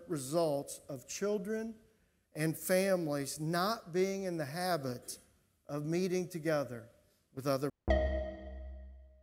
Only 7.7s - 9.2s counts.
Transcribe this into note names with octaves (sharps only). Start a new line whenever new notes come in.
C2 D#5